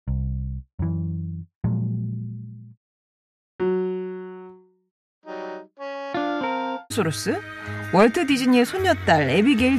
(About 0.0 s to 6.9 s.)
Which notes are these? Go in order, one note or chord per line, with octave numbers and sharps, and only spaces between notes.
C2
F#2 E3
A#2 F3 F#3 G#3
F#3
F#3 G3 D#4
C#4 C#5
D4 F4 F5 A5
C4 A#4